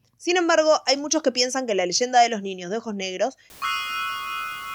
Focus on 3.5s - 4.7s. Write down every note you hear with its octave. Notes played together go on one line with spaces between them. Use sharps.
C#6 D#6 E6 F#6 C7 D#7